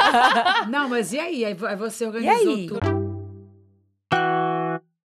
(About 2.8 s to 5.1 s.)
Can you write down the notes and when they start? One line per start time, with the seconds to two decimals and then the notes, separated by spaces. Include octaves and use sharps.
2.82 G2 E4 G4
4.12 E3 F#4 G5 F#6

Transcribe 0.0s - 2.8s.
Não, mas e aí? Aí vo- você organizou aí? tudo.